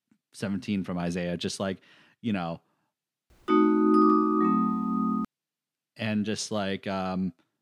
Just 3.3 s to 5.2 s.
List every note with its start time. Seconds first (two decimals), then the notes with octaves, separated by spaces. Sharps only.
3.48 A3 C4 D#4 F#4 D#6
3.94 D#6
4.02 D6
4.10 D#6
4.41 F#3 A3 C4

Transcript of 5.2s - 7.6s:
and just like um